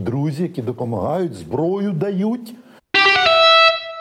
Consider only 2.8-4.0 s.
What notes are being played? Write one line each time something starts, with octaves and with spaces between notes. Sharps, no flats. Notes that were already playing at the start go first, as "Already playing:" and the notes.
G4
G4
F#5
E5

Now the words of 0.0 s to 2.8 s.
друзі, які допомагають, зброю дають